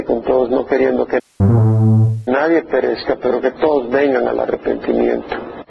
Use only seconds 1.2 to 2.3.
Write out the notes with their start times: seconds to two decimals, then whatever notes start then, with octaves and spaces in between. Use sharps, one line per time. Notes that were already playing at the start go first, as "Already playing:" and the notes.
1.40 G2
1.49 A#2
1.57 A2